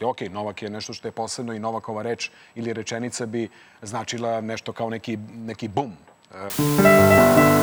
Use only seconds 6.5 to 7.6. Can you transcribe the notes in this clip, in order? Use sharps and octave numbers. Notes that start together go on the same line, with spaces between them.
D3
G3
E5
G2
E5
G1
D3 E5